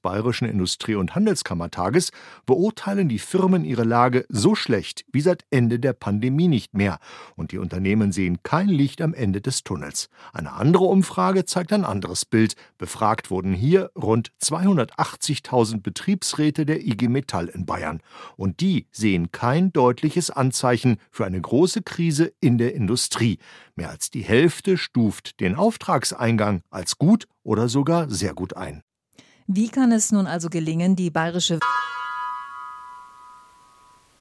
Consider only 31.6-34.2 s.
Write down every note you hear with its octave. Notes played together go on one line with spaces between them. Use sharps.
B5 C#6 D#6 F6 G#6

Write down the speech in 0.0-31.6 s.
Bayerischen Industrie- und Handelskammertages beurteilen die Firmen ihre Lage so schlecht wie seit Ende der Pandemie nicht mehr. Und die Unternehmen sehen kein Licht am Ende des Tunnels. Eine andere Umfrage zeigt ein anderes Bild. Befragt wurden hier rund 280.000 Betriebsräte der IG Metall in Bayern. Und die sehen kein deutliches Anzeichen für eine große Krise in der Industrie. Mehr als die Hälfte stuft den Auftragseingang als gut oder sogar sehr gut ein. Wie kann es nun also gelingen, die bayerische